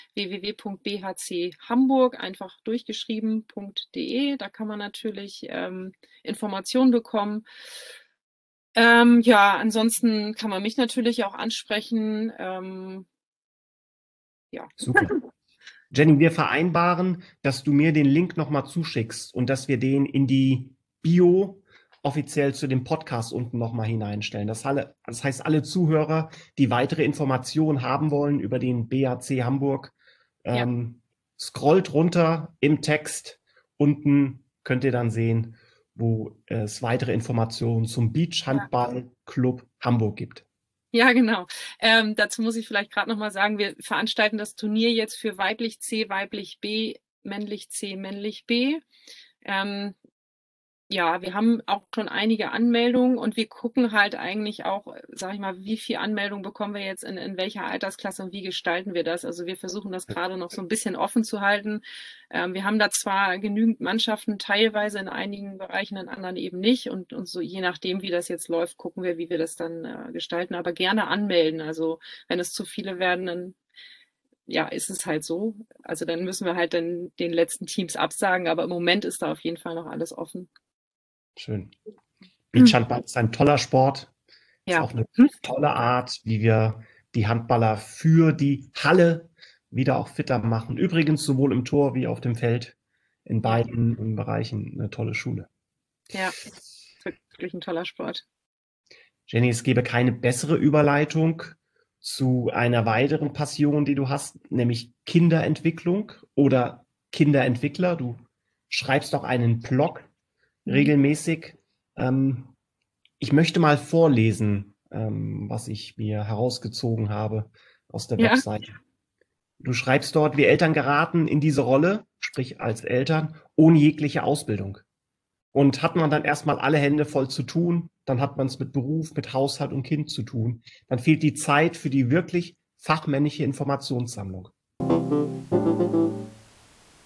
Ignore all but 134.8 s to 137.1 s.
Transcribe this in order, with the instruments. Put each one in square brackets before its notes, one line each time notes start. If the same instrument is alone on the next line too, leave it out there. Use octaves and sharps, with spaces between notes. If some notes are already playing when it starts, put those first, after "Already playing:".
Already playing: [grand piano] C3 E3 G3 C4 F4
[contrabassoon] E2
D3
[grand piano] A2 G3 D4 [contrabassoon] F3
[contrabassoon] E3
F3
E3